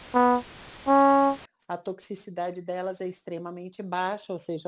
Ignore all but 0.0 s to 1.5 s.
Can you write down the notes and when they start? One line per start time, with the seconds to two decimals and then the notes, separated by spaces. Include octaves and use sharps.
0.14 B3
0.87 C#4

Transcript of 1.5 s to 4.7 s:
A toxicidade delas é extremamente baixa, ou seja,